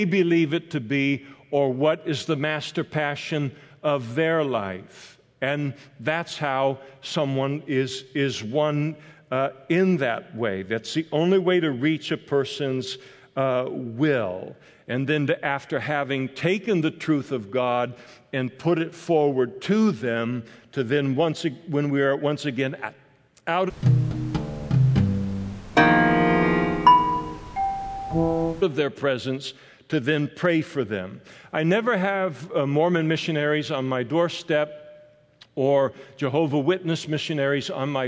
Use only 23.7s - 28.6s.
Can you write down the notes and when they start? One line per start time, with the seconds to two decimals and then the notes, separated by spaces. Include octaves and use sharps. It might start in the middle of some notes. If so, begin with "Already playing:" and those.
23.83 B2 D#3
24.11 A#3 D#4
24.35 D2
24.71 C3 D#3
24.96 G2 B3
25.77 E2 D#3 F3 A#3
26.87 B5
27.56 G5
28.11 D1 E3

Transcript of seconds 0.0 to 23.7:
believe it to be or what is the master passion of their life. And that's how someone is, is won uh, in that way. That's the only way to reach a person's uh, will. And then, to, after having taken the truth of God and put it forward to them, to then, once, when we are once again out